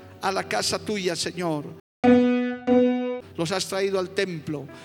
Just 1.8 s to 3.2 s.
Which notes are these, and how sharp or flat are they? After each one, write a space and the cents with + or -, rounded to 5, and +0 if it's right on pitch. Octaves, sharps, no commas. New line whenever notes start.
B3 -5
B3 +10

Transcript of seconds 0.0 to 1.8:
a la casa tuya, Señor.